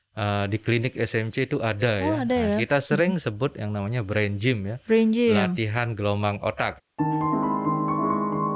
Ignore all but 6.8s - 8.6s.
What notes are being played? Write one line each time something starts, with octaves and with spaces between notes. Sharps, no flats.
D#3 A5
C6
G#3 C4 E4
B5
D#3 C6
C#6
G#3 C4 E4
C#6
D#3 C6